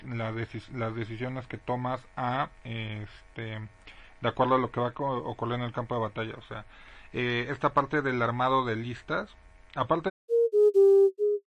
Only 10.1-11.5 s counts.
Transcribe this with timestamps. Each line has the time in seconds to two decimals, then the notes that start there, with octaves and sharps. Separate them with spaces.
10.30 A#4
10.53 G#4
10.75 G4
11.19 G#4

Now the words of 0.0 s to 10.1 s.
la las decisiones que tomas a este de acuerdo a lo que va a ocurrir en el campo de batalla. O sea, eh, esta parte del armado de listas, aparte